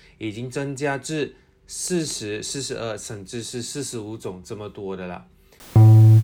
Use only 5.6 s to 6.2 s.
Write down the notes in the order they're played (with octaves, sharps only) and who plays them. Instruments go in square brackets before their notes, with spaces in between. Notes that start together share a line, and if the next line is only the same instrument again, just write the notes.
[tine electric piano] A2